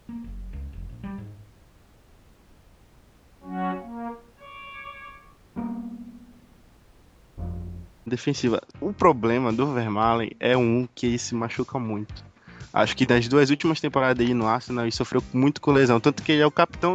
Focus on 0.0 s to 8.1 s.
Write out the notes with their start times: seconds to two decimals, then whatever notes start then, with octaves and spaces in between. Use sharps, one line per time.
0.09 A#3
0.24 F#1
0.53 C#2
0.73 F1
0.89 A#1
1.03 G3
1.18 G#2
3.43 F#3 C#4 F#4
3.81 A#3
4.41 C#5 D6
5.56 G3 A#3 B3
7.37 G1 F2